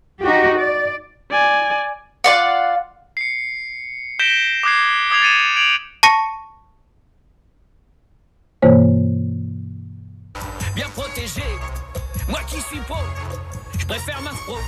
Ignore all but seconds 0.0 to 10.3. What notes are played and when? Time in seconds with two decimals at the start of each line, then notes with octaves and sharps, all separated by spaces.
0.23 D#4 F#4 G4
0.59 D5
1.31 D5 G#5
2.24 F4 D5 F#5
3.17 C7 C#7
4.19 G6 A#6 B6 D7 E7 G7
4.63 D6 D#6 F#6 G#6 C7
5.10 D6 D#6 G#6 C7 F7
5.22 A6 C#7 D#7 E7
5.56 G#6 D7 F7 F#7
6.03 A5 C#6 A#6 C#7
8.62 G2 B2 E3 A#3 C5 C#5